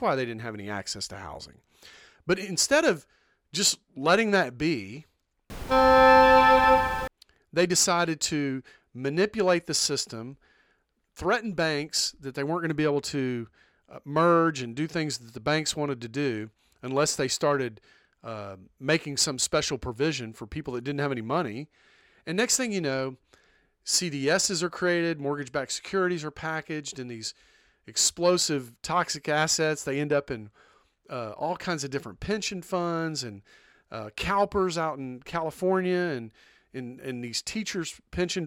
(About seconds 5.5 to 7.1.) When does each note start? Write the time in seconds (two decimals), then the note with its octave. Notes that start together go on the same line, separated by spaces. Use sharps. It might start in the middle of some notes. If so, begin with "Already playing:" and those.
5.71 C4 A5